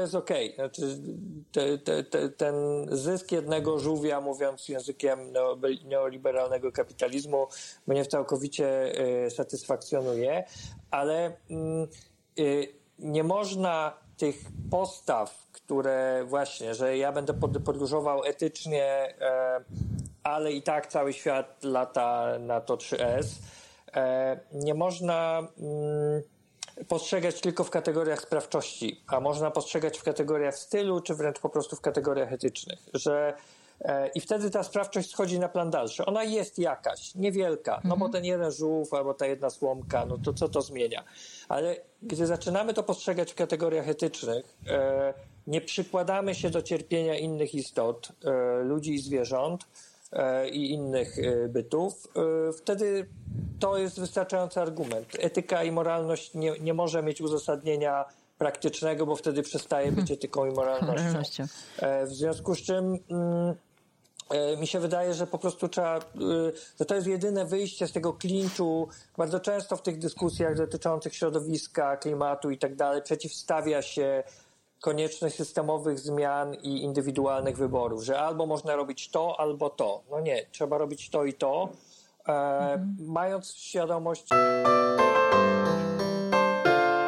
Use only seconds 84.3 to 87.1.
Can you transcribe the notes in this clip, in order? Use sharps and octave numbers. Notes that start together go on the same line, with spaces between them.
B2 E5 E6
B2 D5 D6
A3 C5 C6
C5 C6
G2 C5 C6
E3
G3
D4 C5 C6
D3 F4 F5